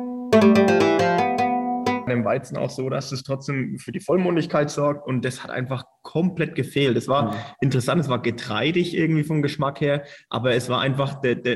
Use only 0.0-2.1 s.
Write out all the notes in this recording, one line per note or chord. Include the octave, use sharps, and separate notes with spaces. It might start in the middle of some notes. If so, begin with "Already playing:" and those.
Already playing: B3
A3
G3
G3
F3
E3
F3
B3
B3
B3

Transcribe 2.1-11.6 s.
dem Weizen auch so, dass es trotzdem für die Vollmundigkeit sorgt und das hat einfach komplett gefehlt. Es war mhm. interessant, es war getreidig irgendwie vom Geschmack her, aber es war einfach, der, der,